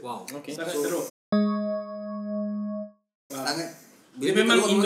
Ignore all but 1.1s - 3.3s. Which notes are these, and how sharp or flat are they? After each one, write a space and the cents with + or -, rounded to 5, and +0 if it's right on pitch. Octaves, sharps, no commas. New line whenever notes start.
G#3 +0 D#5 +15 C#6 +0